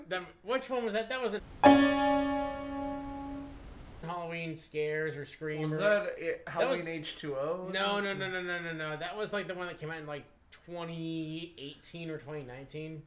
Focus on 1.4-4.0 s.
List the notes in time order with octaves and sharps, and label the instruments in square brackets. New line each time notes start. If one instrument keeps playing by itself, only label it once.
[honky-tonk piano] C#4 D5 G#5